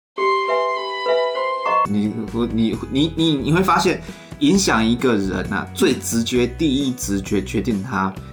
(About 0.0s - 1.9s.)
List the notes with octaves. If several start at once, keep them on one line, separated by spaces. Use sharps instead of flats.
G4 C6
B4 E5 G#5 C6
G4 B5
B4 E5 G#5
C5 C6
D#5 F#5 A#5 C#6